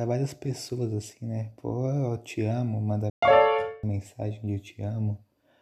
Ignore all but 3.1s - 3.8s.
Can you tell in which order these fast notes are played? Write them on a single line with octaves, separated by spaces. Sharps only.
F5 C#6 C#5 A4 D5